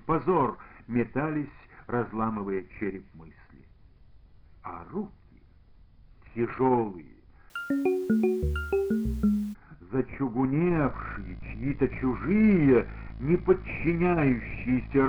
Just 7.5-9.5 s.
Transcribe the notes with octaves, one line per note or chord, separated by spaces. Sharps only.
F6
C#4
F#4
A3
F#4
D2
F6
G4
A3
B1
G#3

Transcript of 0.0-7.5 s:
позор, метались, разламывая череп мысли. А руки тяжелые,